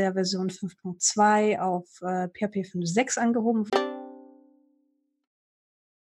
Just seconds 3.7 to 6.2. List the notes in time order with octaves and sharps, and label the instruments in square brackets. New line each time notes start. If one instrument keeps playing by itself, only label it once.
[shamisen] C4 D4 [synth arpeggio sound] G4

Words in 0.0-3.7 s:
der Version 5.2 auf äh, PHP 5.6 angehoben